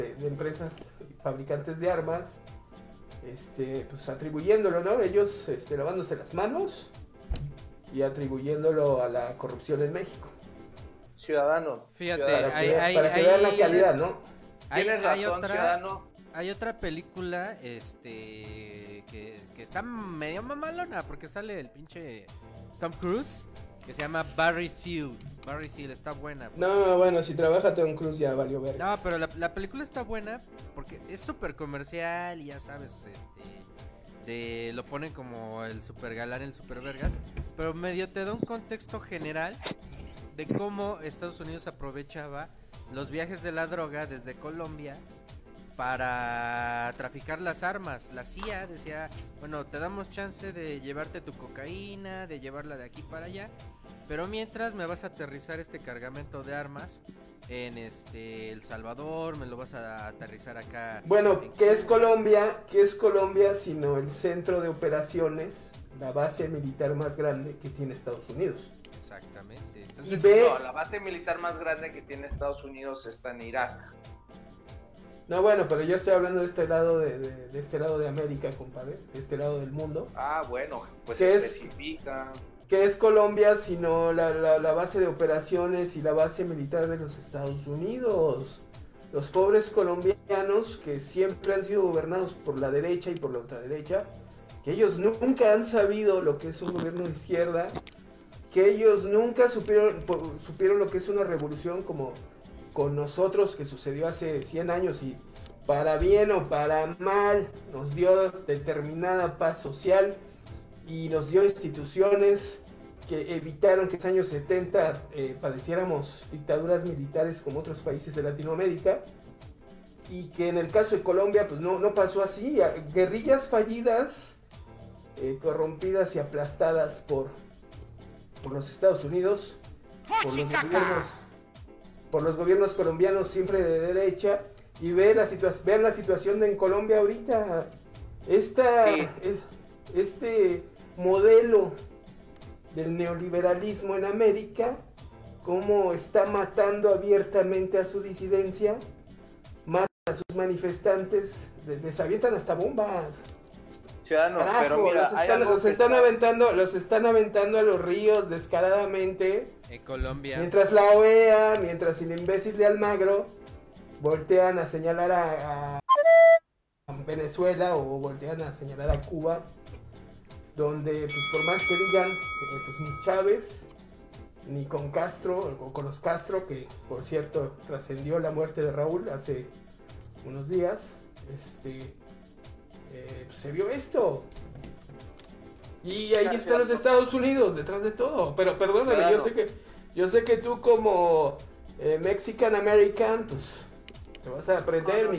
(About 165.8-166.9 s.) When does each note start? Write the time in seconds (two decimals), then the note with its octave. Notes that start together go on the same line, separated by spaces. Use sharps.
165.89 C6
165.97 D5
166.04 E5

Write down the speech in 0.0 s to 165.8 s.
de, de empresas fabricantes de armas, este, pues atribuyéndolo, ¿no? Ellos este, lavándose las manos y atribuyéndolo a la corrupción en México. Ciudadano. Fíjate, ciudadano. Para que, hay- que hay- vean la calidad, ¿no? Hay, Tienes hay razón, otra, ciudadano. hay otra película este que, que está medio mamalona porque sale el pinche Tom Cruise que se llama Barry Seal. Barry Seal está buena. No, bueno, si trabaja Tom Cruise ya valió ver. No, pero la, la película está buena porque es súper comercial y ya sabes, este, de, lo ponen como el super galán, el super vergas, pero medio te da un contexto general de cómo Estados Unidos aprovechaba los viajes de la droga desde Colombia para traficar las armas. La CIA decía, bueno, te damos chance de llevarte tu cocaína, de llevarla de aquí para allá, pero mientras me vas a aterrizar este cargamento de armas en este El Salvador, me lo vas a aterrizar acá. Bueno, en ¿qué es Cuba". Colombia? ¿Qué es Colombia sino el centro de operaciones, la base militar más grande que tiene Estados Unidos? Exactamente. Y Entonces, ve, No, la base militar más grande que tiene Estados Unidos está en Irak. No bueno, pero yo estoy hablando de este lado de, de- de este lado de América, compadre, de este lado del mundo. Ah, bueno, pues ¿Qué es? especifica. ¿Qué es Colombia sino la, la- la base de operaciones y la base militar de los Estados Unidos? Los pobres colombianos que siempre han sido gobernados por la derecha y por la ultraderecha, que ellos nunca han sabido lo que es un gobierno de izquierda, que ellos nunca supieron, supieron lo que es una revolución como con nosotros que sucedió hace 100 años y para bien o para mal nos dio determinada paz social y nos dio instituciones que evitaron que en los años 70 eh, padeciéramos dictaduras militares como otros países de Latinoamérica y que en el caso de Colombia pues no, no pasó así, guerrillas fallidas, eh, corrompidas y aplastadas por, por los Estados Unidos, por los gobiernos, por los gobiernos colombianos siempre de derecha y ve la situa- vean la situación en Colombia ahorita. Esta, Sí. es- este modelo del neoliberalismo en América, cómo está matando abiertamente a su disidencia, mata a sus manifestantes, le- les avientan hasta bombas. Ciudadano, Carajo, pero mira, los hay están, los están está- aventando, los están aventando a los ríos descaradamente. en Colombia. Mientras la OEA, mientras el imbécil de Almagro voltean a señalar a,